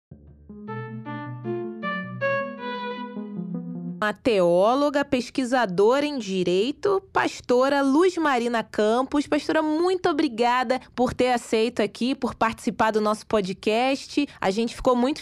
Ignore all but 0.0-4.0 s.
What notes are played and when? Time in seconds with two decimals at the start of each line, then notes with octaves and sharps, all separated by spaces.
0.11 D2
0.30 D2
0.49 G#3
0.68 B2 A4
0.88 A3
1.06 B2 D4
1.26 B2
1.44 A3 F4
1.64 A3
1.83 F#3 D5
2.03 B2
2.21 G#3 C#5
2.41 B3
2.59 G#3 B4
2.79 G#3
2.98 B3
3.16 G#3
3.37 F3
3.55 B3
3.75 F3